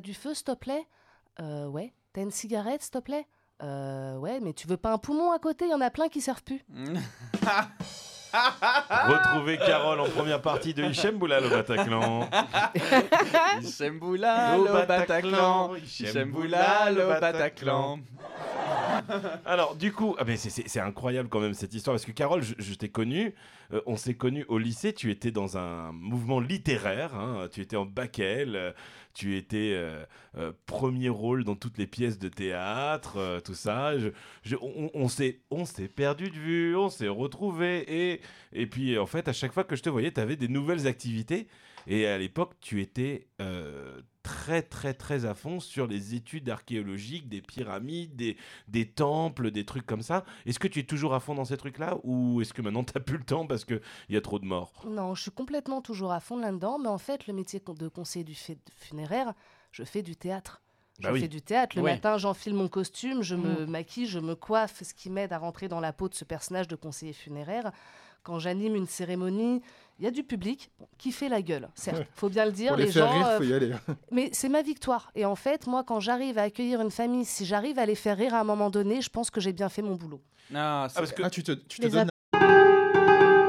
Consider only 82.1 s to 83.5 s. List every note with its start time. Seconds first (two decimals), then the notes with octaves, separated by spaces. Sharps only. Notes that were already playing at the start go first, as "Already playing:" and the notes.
82.33 G#4
82.41 G4
82.49 G#4
82.94 G4
83.08 G#4
83.20 G4